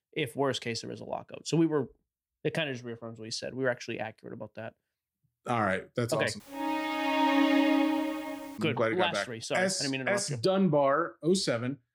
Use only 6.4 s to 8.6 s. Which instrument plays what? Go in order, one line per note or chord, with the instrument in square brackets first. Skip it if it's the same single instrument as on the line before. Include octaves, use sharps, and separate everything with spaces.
[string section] C#4 D#4